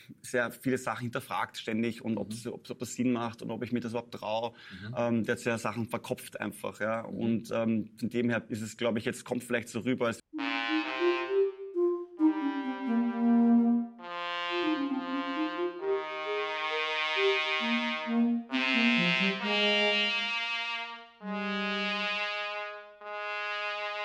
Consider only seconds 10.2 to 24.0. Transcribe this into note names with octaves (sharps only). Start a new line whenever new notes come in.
D#4
A#2 C#4
D#4
C3
F4
G4
F4
G3 D#4
C#4
C4
A#3
A#3
F3
F4
D#4
C#4
F3 C4
C#4
D#4
F4
D#3 G4
G#4
A#4
G4
A#3
A#3
C3 C4
A#3
F3
G3
G#3 A#3
G3 G#3
G#3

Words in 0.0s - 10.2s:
sehr viele Sachen hinterfragt ständig und ob, das, ob, ob das Sinn macht und ob ich mir das überhaupt traue. Mhm. Ähm, der hat sehr Sachen verkopft einfach, ja. Mhm. Und ähm, von dem her ist es, glaube ich, jetzt kommt vielleicht so rüber, als